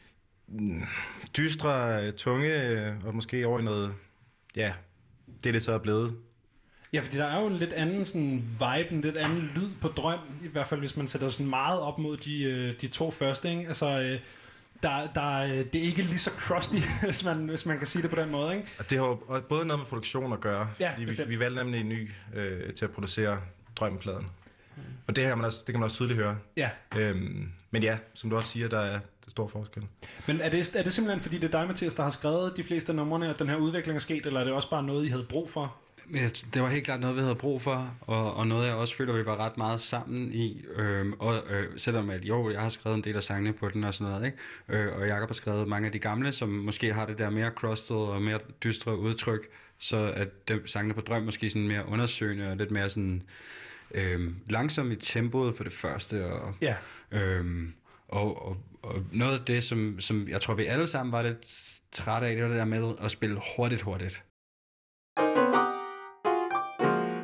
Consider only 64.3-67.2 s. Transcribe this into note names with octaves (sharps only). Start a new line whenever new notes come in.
D#4 A#4 C5 D5 G#5
B3 C4 B4 C#5
G4 F#5 A#5 D6 D#6
F4 F#4 G#4
G5 D6
F3 G#3 A#3 F#4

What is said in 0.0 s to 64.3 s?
mm, dystre, tunge, øh, og måske over i noget, ja, det er det så er blevet. Ja, fordi der er jo en lidt anden sådan vibe, en lidt anden lyd på drøm, i hvert fald hvis man sætter sådan meget op mod de, øh, de to første, ikke? Altså, øh, der, der, øh, det er ikke lige så crusty, hvis man, hvis man kan sige det på den måde, ikke? Og det har jo både noget med produktion at gøre, Ja, fordi vi, bestemt. vi valgte nemlig en ny øh, til at producere drømmepladen. Og det, her, man også, det kan man også tydeligt høre. Ja. Øhm, men ja, som du også siger, der er stor forskel. Men er det, er det simpelthen fordi, det er dig, Mathias, der har skrevet de fleste af numrene, at den her udvikling er sket, eller er det også bare noget, I havde brug for? Det var helt klart noget, vi havde brug for, og, og noget, jeg også føler, vi var ret meget sammen i. Øhm, og øh, selvom at, jo, jeg har skrevet en del af sangene på den og sådan noget, ikke? Øh, og Jacob har skrevet mange af de gamle, som måske har det der mere crusted og mere dystre udtryk, så at dem, sangene på Drøm måske sådan mere undersøgende og lidt mere sådan øh, langsom i tempoet for det første, og Ja. Øhm, og, og, og noget af det, som, som jeg tror, vi alle sammen var lidt trætte af, det var det der med at spille hurtigt, hurtigt.